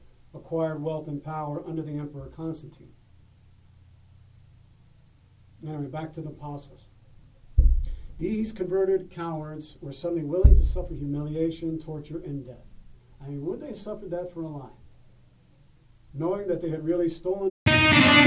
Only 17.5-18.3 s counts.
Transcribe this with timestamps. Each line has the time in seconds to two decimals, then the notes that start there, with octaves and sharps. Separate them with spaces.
17.67 D#4
17.92 D4
18.00 C4
18.08 D4